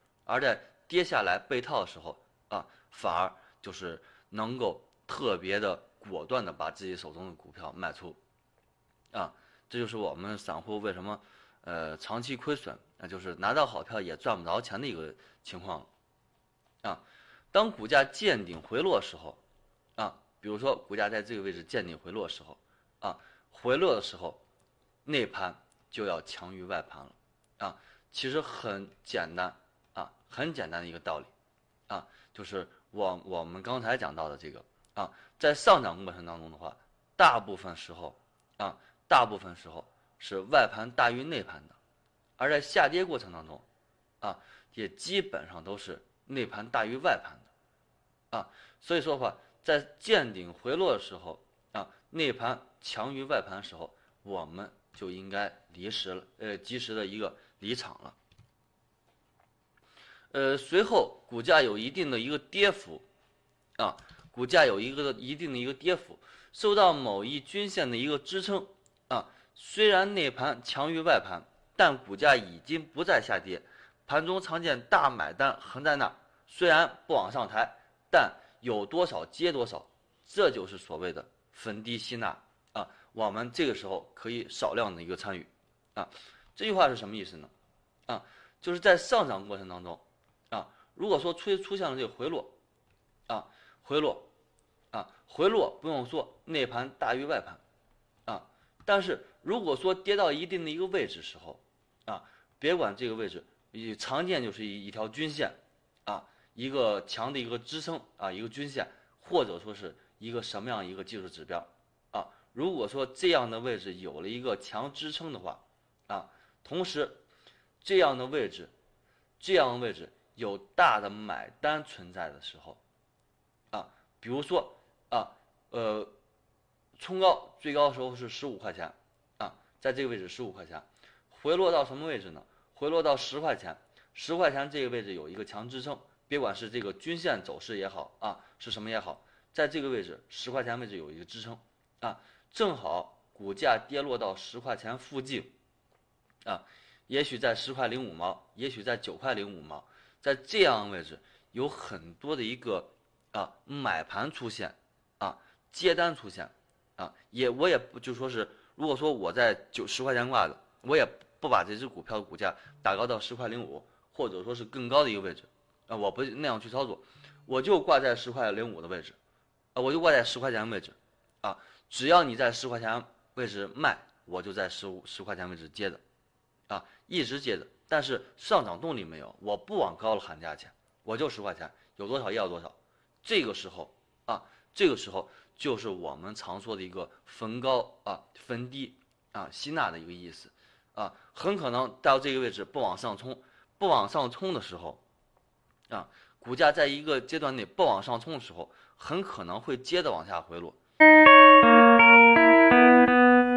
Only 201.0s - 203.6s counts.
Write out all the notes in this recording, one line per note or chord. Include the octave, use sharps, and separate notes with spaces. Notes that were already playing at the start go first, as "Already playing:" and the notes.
Already playing: D#4
C#5
A#3
A#4
E4
B3
B3